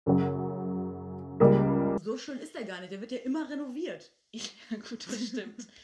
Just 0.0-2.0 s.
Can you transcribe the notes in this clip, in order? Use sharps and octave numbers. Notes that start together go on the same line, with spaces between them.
F#2 C#3 F#3
C#2 C#3 G3 A#3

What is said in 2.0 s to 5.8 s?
Und so schön ist der gar nicht. Der wird ja immer renoviert. Ja, gut, das stimmt.